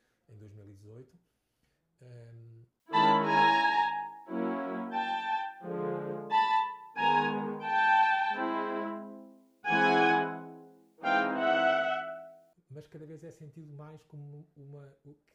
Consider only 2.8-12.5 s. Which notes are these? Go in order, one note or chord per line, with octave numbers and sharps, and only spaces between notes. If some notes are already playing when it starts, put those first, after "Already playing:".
D#3 G#3 C#4 E4 A5 B5
G#5 A#5
F#3 A#3 C#4 E4
G5 A5
D3 F3 G#3
A5 B5
D#3 G#3 B3 G#5 A#5
G5 A5
G#3 C4 E4
E3 G#3 C4 E4 F#5 G#5
E3 G#3 C4 D#4 F5 G5
E5 F#5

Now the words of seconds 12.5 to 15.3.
mas cada vez é sentido mais como uma